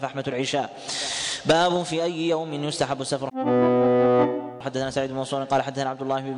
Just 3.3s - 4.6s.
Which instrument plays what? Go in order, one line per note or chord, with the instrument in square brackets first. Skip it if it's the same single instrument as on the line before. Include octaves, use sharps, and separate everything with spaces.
[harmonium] C4
B2 B3 D4
E4
C4
C4
D4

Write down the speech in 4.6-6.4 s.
حدثنا سعيد بن منصور قال حدثنا عبد الله